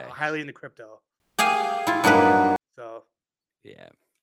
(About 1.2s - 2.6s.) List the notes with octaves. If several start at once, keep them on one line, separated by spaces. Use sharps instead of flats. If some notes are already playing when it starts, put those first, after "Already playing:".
G4 G#4 F5 G#5
E4 F4
G2 F#3 A#3 D#4 B4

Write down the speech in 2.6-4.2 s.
so yeah